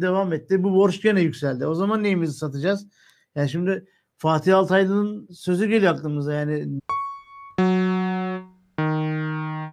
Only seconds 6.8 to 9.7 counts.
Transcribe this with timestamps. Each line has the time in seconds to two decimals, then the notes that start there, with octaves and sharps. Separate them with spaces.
6.89 C#6
7.58 F#3
8.78 D#3